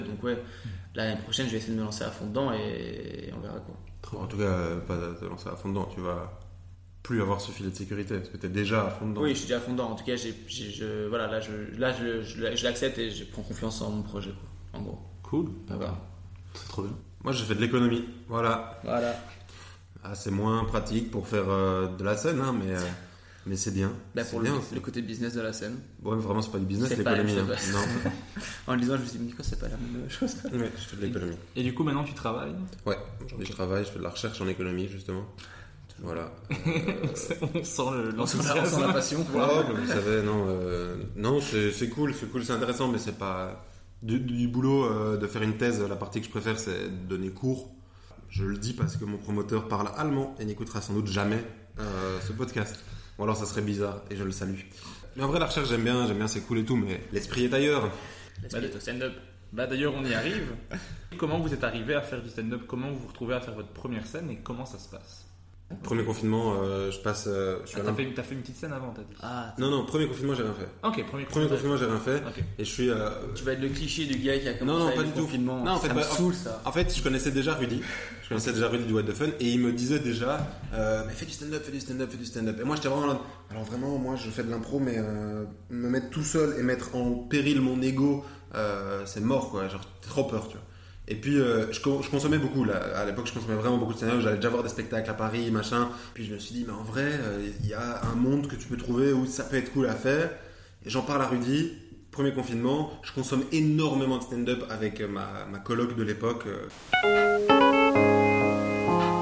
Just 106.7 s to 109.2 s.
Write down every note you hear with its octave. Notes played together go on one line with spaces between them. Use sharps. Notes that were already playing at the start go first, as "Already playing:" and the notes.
F#5
G#3 F5
C#4 A4
B4
A4
G#2 G#4
G#2
F3